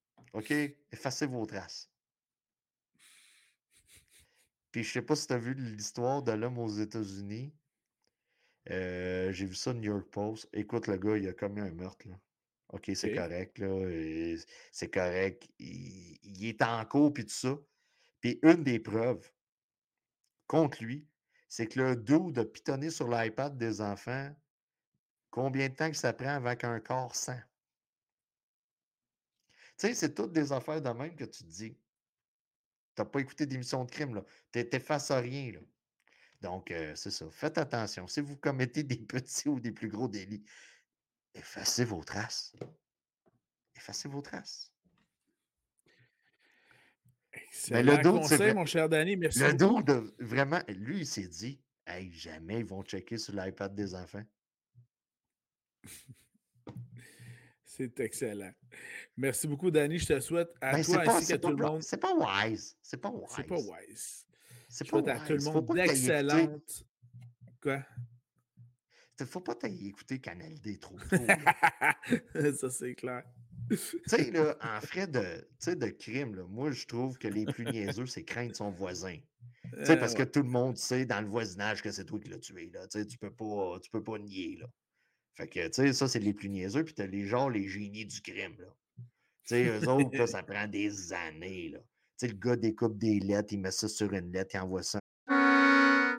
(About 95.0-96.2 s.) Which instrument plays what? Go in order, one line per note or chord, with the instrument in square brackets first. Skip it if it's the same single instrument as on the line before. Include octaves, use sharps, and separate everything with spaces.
[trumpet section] B3 A#4 F#5 [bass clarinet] C#4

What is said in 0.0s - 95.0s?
OK, effacez vos traces. Puis je sais pas si tu as vu l'histoire de l'homme aux États-Unis. Euh, j'ai vu ça New York Post. Écoute, le gars, il a commis un meurtre. Là. OK, c'est correct. là. C'est correct. Il, est en cours, puis tout ça. Puis une des preuves contre lui, c'est que le dos de pitonner sur l'iPad des enfants, combien de temps que ça prend avant qu'un corps sent? Tu sais, c'est toutes des affaires de même que tu te dis. Tu n'as pas écouté d'émission de crime, là. Tu n'es face à rien, là. Donc, euh, c'est ça. Faites attention. Si vous commettez des petits ou des plus gros délits, effacez vos traces. Effacez vos traces. C'est le dos, conseil, mon cher Danny. Merci. Le dos, de, vraiment, lui, il s'est dit hey, jamais ils vont checker sur l'iPad des enfants. C'est excellent. Merci beaucoup, Danny. Je te souhaite à ben, toi ainsi qu'à tout le monde. C'est pas wise. C'est pas wise. C'est pas wise. C'est pas à tout le monde. Quoi? Il ne faut pas écouter Canal D trop ça, c'est clair. tu sais, là, en frais de, de crime, là, moi, je trouve que les plus niaiseux, c'est craindre son voisin. Tu sais, parce que tout le monde sait dans le voisinage que c'est toi qui l'as tué. Là. Tu ne peux, pas, tu peux pas nier. Là. Fait que, tu sais, ça, c'est les plus niaiseux. Puis tu as les gens, les génies du crime. Là. Tu sais, eux autres, ça prend des années. Là. Sais, le gars découpe des lettres, il met ça sur une lettre, il envoie ça